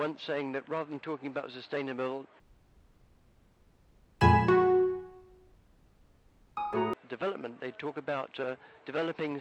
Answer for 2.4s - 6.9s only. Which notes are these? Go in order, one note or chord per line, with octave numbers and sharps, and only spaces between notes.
F2 A#2 G#3 G#5 B5 E7
F#4
G#5 D#6
A2 F#4 G#4 A4 A#5 D#6